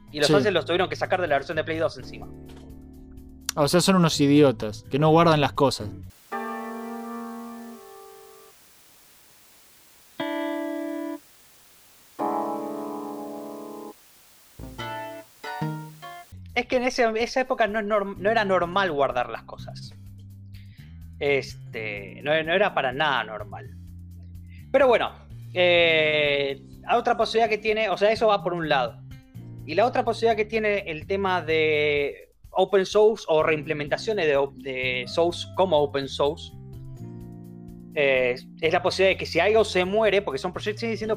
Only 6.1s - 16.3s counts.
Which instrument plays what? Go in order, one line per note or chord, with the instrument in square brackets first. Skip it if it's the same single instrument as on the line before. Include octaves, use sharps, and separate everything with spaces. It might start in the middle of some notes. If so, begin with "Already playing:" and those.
[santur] A3 G4 D5 [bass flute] A#3
[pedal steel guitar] D4 E4
[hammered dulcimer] D3 E3 G#3 A3
[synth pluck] A1 C3
[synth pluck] A#2 [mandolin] D4 E4 A4
[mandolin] D4 F#5 A#5 [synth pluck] A4 B5 D#7
[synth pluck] D#3 A3 A#5 [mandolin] A#4
[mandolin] F4 C#5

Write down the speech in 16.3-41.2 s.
Es que en ese- esa época no, era normal guardar las cosas. Este, no, no era para nada normal. Pero bueno, eh, otra posibilidad que tiene, o sea, eso va por un lado. Y la otra posibilidad que tiene el tema de open source o reimplementaciones de, de source como open source eh, es la posibilidad de que si algo se muere, porque son proyectos, siguen siendo